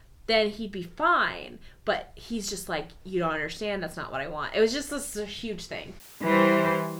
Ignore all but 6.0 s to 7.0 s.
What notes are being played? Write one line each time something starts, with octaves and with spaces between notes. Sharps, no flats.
E3 G3 C5